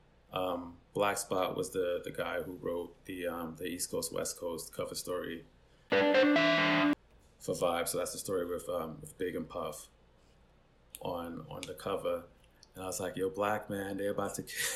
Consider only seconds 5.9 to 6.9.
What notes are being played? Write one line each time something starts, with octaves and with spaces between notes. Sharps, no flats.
D4 B4
D4 C5
E3 E5
D4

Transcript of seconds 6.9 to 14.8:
for Vibe. So that's the story with um, with Big and Puff on on the cover. And I was like, "Yo, Black man, they about to